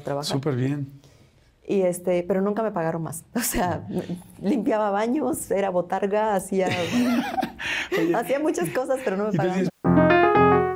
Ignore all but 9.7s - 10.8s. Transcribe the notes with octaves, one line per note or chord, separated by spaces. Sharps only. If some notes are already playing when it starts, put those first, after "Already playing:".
F2 C3 F3
D#4
F4
G#4
F2 C3 F3 G#4
F#4